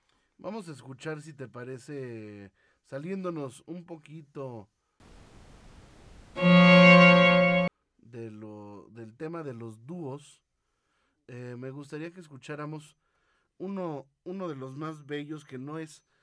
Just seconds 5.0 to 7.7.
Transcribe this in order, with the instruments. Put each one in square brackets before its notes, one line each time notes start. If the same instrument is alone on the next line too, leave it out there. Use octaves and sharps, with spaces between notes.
[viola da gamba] F3 C#5